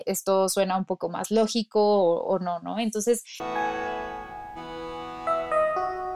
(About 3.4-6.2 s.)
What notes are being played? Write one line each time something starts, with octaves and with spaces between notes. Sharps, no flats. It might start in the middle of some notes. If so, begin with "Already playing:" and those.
Already playing: A2 E3 B3 F#4
G#5
E3 B3 F#4
E5
D#5
F#4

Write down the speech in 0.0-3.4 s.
esto suena un poco más lógico o, no, ¿no? Entonces,